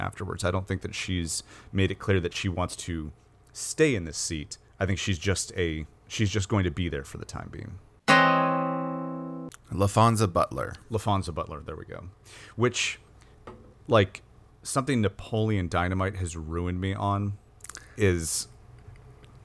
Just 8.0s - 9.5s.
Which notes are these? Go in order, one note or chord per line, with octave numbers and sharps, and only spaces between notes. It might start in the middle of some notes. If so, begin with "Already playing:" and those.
E3 C4 C#5 D#5 G#5 C6